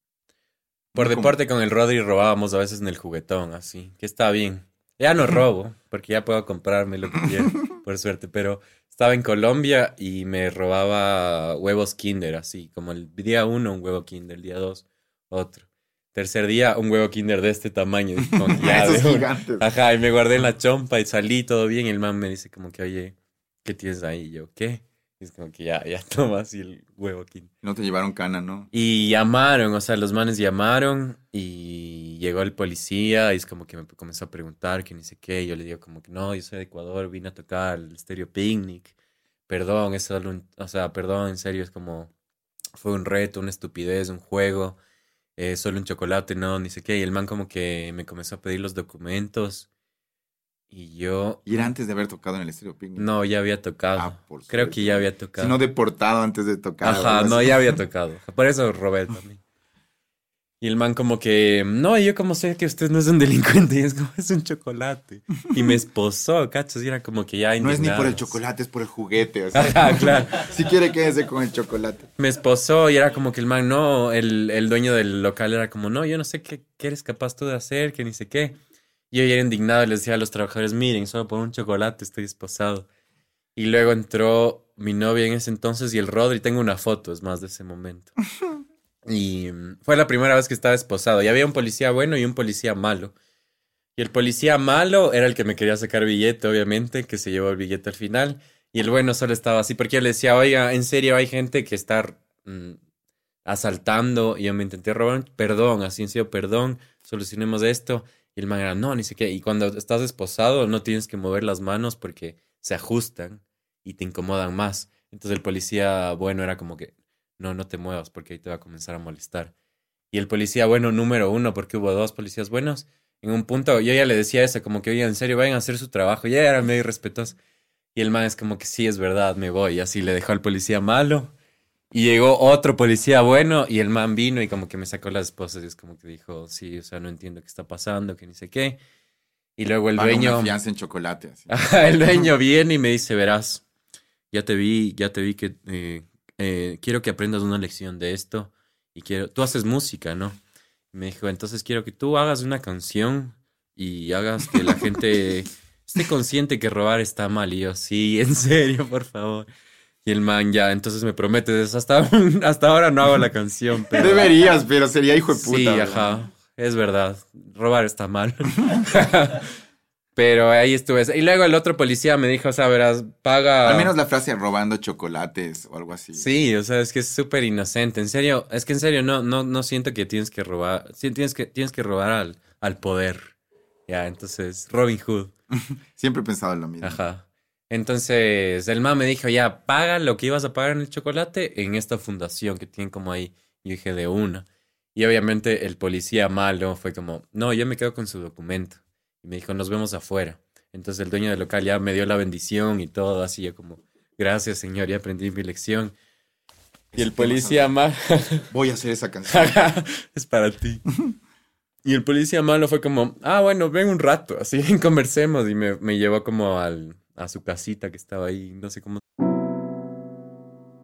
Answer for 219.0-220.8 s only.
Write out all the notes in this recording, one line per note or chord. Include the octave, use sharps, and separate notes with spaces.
C3 F#3 B3 E4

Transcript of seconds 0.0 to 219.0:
Por ¿Cómo? deporte con el Rodri robábamos a veces en el juguetón, así, que está bien. Ya no robo, porque ya puedo comprarme lo que quiero, por suerte, pero estaba en Colombia y me robaba huevos Kinder, así, como el día uno un huevo Kinder, el día dos otro. Tercer día un huevo Kinder de este tamaño. gigantes. Ajá, y me guardé en la chompa y salí todo bien. Y el man me dice como que, oye, ¿qué tienes ahí? Y yo, ¿qué? Y es como que ya, ya toma así el huevo aquí. No te llevaron cana, ¿no? Y llamaron, o sea, los manes llamaron y llegó el policía y es como que me comenzó a preguntar que ni sé qué. Y yo le digo como que no, yo soy de Ecuador, vine a tocar el Stereo Picnic. Perdón, es solo un, o sea, perdón, en serio, es como, fue un reto, una estupidez, un juego, eh, solo un chocolate, no, ni sé qué. Y el man como que me comenzó a pedir los documentos y yo... Y era antes de haber tocado en el Estéreo Picnic. No, ya había tocado. Ah, por Creo que ya había tocado. Si no deportado antes de tocar. Ajá, no, ya había tocado. Por eso robé también. Y el man como que, no, yo como sé que usted no es un delincuente, y es como, es un chocolate. Y me esposó, cachos, y era como que ya No es ni por el indignados. chocolate, es por el juguete. O sea, Ajá, claro. si quiere, quédese con el chocolate. Me esposó y era como que el man, no, el, el dueño del local era como, no, yo no sé qué, qué eres capaz tú de hacer, que ni sé qué. Y yo ya era indignado y les decía a los trabajadores, miren, solo por un chocolate estoy esposado. Y luego entró mi novia en ese entonces y el Rodri, tengo una foto, es más de ese momento. Y mm, fue la primera vez que estaba esposado. Y había un policía bueno y un policía malo. Y el policía malo era el que me quería sacar billete, obviamente, que se llevó el billete al final. Y el bueno solo estaba así, porque yo le decía, oiga, en serio hay gente que está mm, asaltando. Y yo me intenté robar, perdón, así en serio, perdón, solucionemos esto. Y el man era, no, ni sé qué. Y cuando estás esposado, no tienes que mover las manos porque se ajustan y te incomodan más. Entonces el policía bueno era como que, no, no te muevas porque ahí te va a comenzar a molestar. Y el policía bueno número uno, porque hubo dos policías buenos, en un punto yo ya le decía eso, como que, oye, en serio, vayan a hacer su trabajo. Ya era medio irrespetuoso. Y el man es como que, sí, es verdad, me voy. Y así le dejó al policía malo. Y llegó otro policía bueno y el man vino y como que me sacó las esposas y es como que dijo, sí, o sea, no entiendo qué está pasando, que ni sé qué. Y luego el dueño... una fianza en chocolate. así. El dueño viene y me dice, verás, ya te vi, ya te vi que eh, eh, quiero que aprendas una lección de esto y quiero, tú haces música, ¿no? Y me dijo, entonces quiero que tú hagas una canción y hagas que la gente esté consciente que robar está mal. Y yo, sí, en serio, por favor. Y el man ya, entonces me prometes, hasta, hasta ahora no hago la canción, pero... Deberías, pero sería hijo de puta. Sí, ¿verdad? ajá. Es verdad. Robar está mal. Pero ahí estuve. Y luego el otro policía me dijo, o sea, verás, paga. Al menos la frase robando chocolates o algo así. Sí, o sea, es que es súper inocente. En serio, es que en serio no, no, no siento que tienes que robar. Sí, tienes que, tienes que robar al, al poder. Ya, entonces, Robin Hood. Siempre he pensado lo mismo. Ajá. Entonces, el man me dijo, ya, paga lo que ibas a pagar en el chocolate en esta fundación que tienen como ahí. Y dije, de una. Y obviamente el policía malo fue como, no, yo me quedo con su documento. Y me dijo, nos vemos afuera. Entonces el dueño del local ya me dio la bendición y todo, así yo como, gracias señor, ya aprendí mi lección. Y el policía malo, Voy a hacer esa canción. es para ti. Y el policía malo fue como, ah, bueno, ven un rato, así conversemos. Y me, me llevó como al, a su casita que estaba ahí, no sé cómo